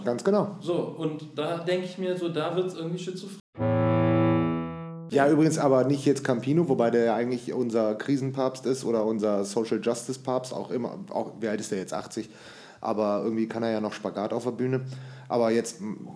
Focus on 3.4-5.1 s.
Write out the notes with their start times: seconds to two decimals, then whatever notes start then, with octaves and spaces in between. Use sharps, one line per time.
3.60 E2 A2 E3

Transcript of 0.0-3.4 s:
Ganz genau. So, und da denke ich mir so, da wird es irgendwie schizophren.